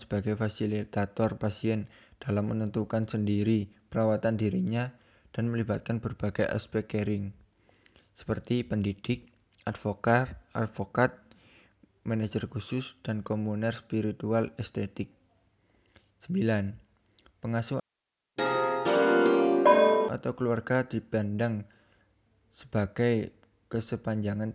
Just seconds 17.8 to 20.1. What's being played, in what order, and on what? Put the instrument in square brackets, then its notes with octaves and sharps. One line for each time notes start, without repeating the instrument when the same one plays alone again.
[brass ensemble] C3 [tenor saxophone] F3 [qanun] G#4 A#5
[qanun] F3 G3 F#5 [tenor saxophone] A#3 [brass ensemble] B3 C#4 F4
[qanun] G4
[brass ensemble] B2 A3 [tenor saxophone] D#4 [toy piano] D5 B5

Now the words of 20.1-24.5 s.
atau keluarga dipandang sebagai kesepanjangan